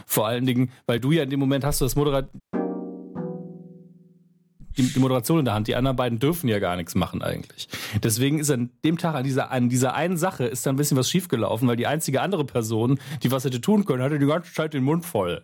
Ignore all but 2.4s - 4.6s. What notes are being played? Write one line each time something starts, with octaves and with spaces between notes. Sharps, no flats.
F#3 A#3 C4 D4 D#4 G4
E3 F#3 B3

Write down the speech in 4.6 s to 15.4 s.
die, die Moderation in der Hand. Die anderen beiden dürfen ja gar nichts machen eigentlich. Deswegen ist an dem Tag an dieser, an dieser einen Sache ist da ein bisschen was schiefgelaufen, weil die einzige andere Person, die was hätte tun können, hatte die ganze Zeit den Mund voll.